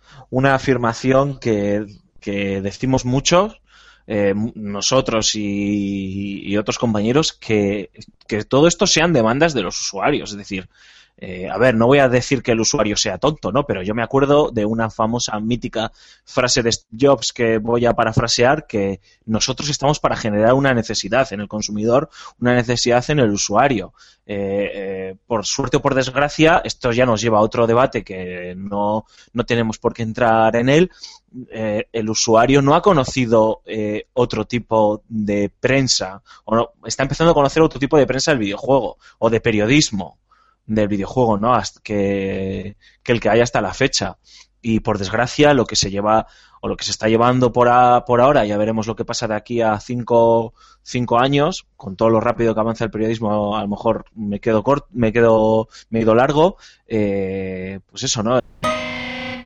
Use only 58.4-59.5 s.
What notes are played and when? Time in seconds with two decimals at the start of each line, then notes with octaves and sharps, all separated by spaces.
58.64 B3 C5 D#5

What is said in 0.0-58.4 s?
una afirmación que, que decimos muchos, eh, nosotros y, y otros compañeros, que, que todo esto sean demandas de los usuarios. Es decir, eh, a ver, no voy a decir que el usuario sea tonto, ¿no? Pero yo me acuerdo de una famosa mítica frase de Jobs que voy a parafrasear, que nosotros estamos para generar una necesidad en el consumidor, una necesidad en el usuario. Eh, eh, por suerte o por desgracia, esto ya nos lleva a otro debate que no, no tenemos por qué entrar en él. Eh, el usuario no ha conocido otro tipo de prensa, o está empezando a conocer otro tipo de prensa del videojuego, o de periodismo del videojuego, ¿no? Que, que el que hay hasta la fecha. Y por desgracia, lo que se lleva o lo que se está llevando por, a- por ahora, ya veremos lo que pasa de aquí a cinco, cinco años, con todo lo rápido que avanza el periodismo, a lo mejor me quedo corto, me quedo, me he ido largo, eh, pues eso, ¿no?